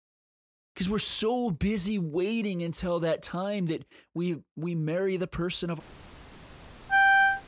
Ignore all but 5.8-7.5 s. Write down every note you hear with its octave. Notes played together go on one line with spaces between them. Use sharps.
G5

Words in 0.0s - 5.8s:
because we're so busy waiting until that time that we we marry the person of